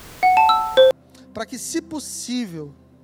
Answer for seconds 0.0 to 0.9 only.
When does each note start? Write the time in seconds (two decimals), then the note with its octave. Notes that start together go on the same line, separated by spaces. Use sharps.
0.23 F#5
0.37 A5
0.49 E6
0.77 C5